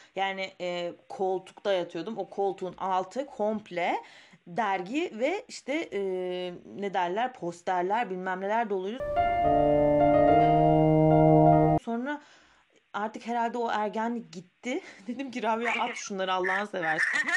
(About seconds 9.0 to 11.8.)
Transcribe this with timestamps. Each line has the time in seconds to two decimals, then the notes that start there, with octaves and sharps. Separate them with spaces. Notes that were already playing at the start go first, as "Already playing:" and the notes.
Already playing: D5
9.16 F5
9.44 D3 D#5
10.00 F5
10.14 D#5
10.27 D#3 F5
11.11 F5
11.46 F5
11.52 D#5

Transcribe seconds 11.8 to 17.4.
Sonra artık herhalde o ergenlik gitti dedim ki Rabia at şunları Allah'ını seversen